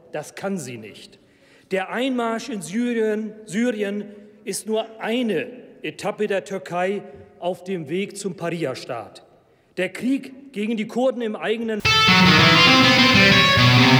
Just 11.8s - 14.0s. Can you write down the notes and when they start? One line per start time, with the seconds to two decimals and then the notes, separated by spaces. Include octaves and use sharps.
11.86 A4
12.08 F#3
12.26 D#3
12.39 E3
12.55 F4
12.67 C4
12.84 B3
12.98 C4
13.15 G3
13.32 C#5
13.57 B2
13.77 C3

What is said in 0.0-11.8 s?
das kann sie nicht. Der Einmarsch in Syrien, Syrien ist nur eine Etappe der Türkei auf dem Weg zum Paria-Staat. Der Krieg gegen die Kurden im eigenen